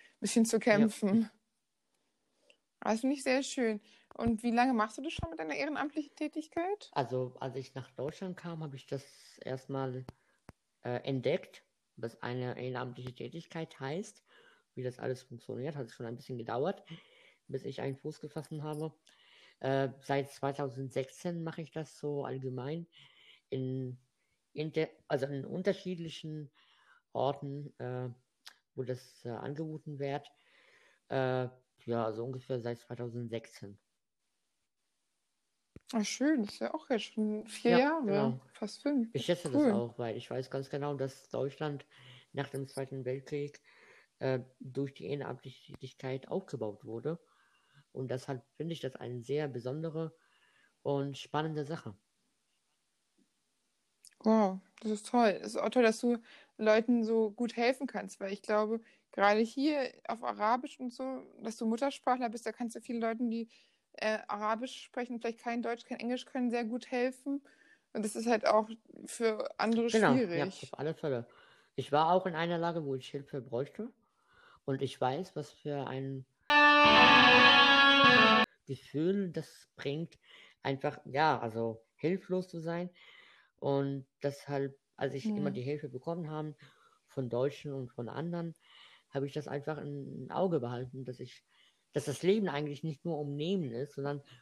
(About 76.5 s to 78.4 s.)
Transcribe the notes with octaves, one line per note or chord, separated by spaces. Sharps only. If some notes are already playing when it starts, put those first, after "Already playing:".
Already playing: D4
A3
B3
C#4
B3
C#4
B3
C#4
B3
A3